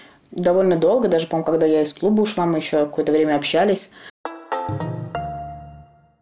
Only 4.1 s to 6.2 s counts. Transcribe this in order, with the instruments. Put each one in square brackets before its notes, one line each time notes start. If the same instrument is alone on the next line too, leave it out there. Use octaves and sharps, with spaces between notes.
[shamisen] E4
F3 C4 A4
[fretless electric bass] G#2 C#3
[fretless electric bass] A#2 C#3 E3 [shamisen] D#4
[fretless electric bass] D2 [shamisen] F5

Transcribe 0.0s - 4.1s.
довольно долго, даже, по-моему, когда я из клуба ушла, мы еще какое-то время общались.